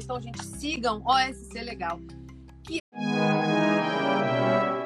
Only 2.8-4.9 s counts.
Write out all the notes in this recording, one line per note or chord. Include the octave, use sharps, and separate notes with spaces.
D#3 G#3 B3 G#5
E3 G#3 D#4 G#5
C#3 G3 A#3 E4 G5
B2 G3 C#4 E4 E5